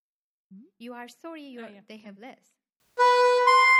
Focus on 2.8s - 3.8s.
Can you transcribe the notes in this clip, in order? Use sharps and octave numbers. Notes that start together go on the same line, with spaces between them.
B4
C6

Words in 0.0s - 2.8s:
Hmm? You are sorry you're, Ah, yeah. they have less.